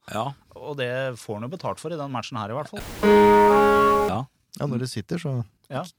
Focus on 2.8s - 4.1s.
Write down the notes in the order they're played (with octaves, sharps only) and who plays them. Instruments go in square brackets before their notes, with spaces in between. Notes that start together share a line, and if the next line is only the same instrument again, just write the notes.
[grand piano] G#3 [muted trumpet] D#4
[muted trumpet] C#4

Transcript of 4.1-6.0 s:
ja. Ja, når det sitter, så Ja.